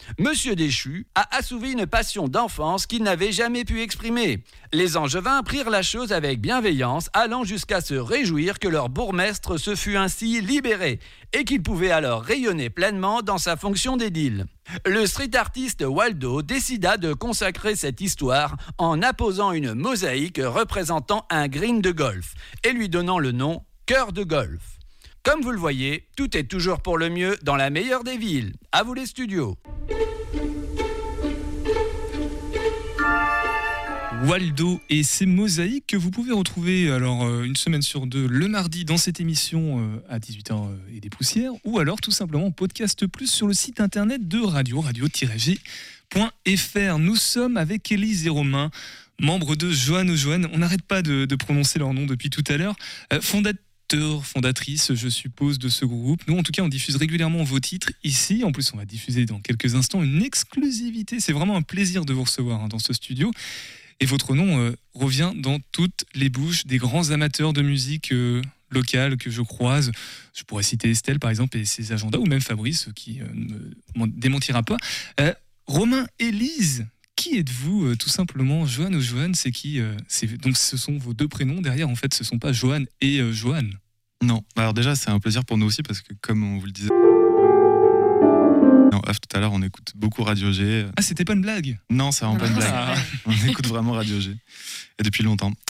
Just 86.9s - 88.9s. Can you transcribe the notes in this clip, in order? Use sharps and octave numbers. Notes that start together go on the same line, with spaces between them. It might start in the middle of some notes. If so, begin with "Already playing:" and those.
Already playing: F4 G4
G4 A4
G4 A4
G4
F#4 G#4
G4 A4
G4 A4
F#4 G#4
D4 E4
C#4 D#4
C4 D4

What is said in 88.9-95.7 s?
en off tout à l'heure, on écoute beaucoup Radio G. Ah, c'était pas une blague? Non, c'est vraiment pas une blague. Ah. On écoute vraiment Radio G. Et depuis longtemps.